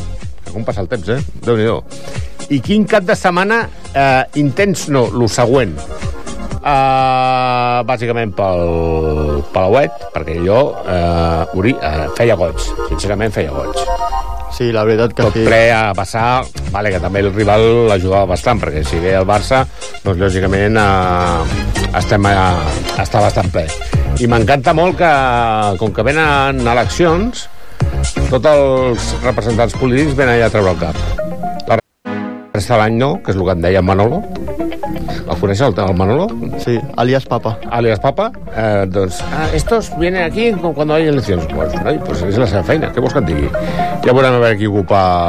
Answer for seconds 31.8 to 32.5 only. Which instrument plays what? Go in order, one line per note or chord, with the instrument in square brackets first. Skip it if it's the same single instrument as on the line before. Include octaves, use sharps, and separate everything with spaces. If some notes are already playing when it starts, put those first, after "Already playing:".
[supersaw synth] G#2 G#3 B3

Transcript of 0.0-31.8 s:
Que Com passa el temps, eh? déu nhi I quin cap de setmana eh, intens, no, lo següent. Uh, bàsicament pel Palauet, perquè jo, uh, Uri, uh, feia goig, sincerament feia goig. Sí, la veritat que Tot sí. ple a passar, vale, que també el rival l'ajudava bastant, perquè si ve el Barça, doncs lògicament uh, estem a, està bastant ple. I m'encanta molt que, com que venen eleccions, tots els representants polítics venen allà a treure el cap. La